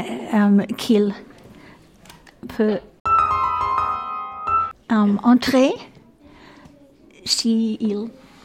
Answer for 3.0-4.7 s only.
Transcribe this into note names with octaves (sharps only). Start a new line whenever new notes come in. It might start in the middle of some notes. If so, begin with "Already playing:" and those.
E6
D#6
C6
B5
C6
D#6
E6